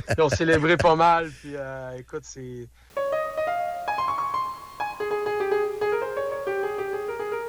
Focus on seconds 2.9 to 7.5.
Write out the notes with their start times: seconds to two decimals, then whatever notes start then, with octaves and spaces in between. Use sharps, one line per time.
2.97 C#5
3.12 D#5
3.37 D#5
3.47 F5
3.88 G#5
3.98 C6
4.08 C#6
4.18 C#6
4.34 C6
4.80 G#5
5.00 G#4
5.11 G#4
5.26 G#4
5.40 G4
5.51 G#4
5.81 G#4
5.92 A#4
6.02 C5
6.17 C#5
6.32 C#5
6.47 G4
6.63 G#4
6.78 G4
6.93 G#4
7.08 A#4
7.19 G#4
7.32 A#4